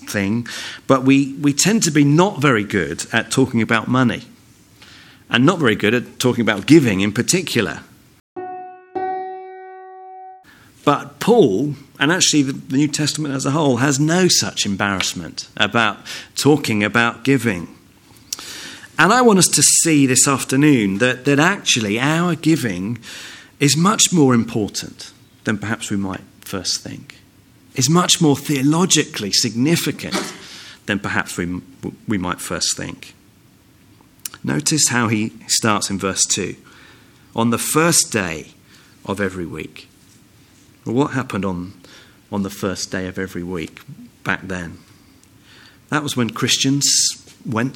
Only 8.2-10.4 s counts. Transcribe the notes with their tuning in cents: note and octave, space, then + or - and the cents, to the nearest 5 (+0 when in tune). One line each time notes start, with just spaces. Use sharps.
F#4 -10
F#4 +25